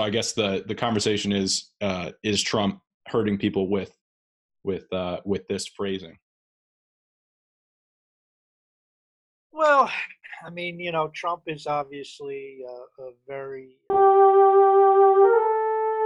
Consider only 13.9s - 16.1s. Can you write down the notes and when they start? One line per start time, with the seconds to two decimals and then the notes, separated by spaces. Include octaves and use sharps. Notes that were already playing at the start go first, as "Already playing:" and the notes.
Already playing: G4
15.24 A#4
15.34 A4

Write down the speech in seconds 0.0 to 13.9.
I guess the the conversation is uh, is Trump hurting people with with uh, with this phrasing? Well, I mean, you know, Trump is obviously a, a very.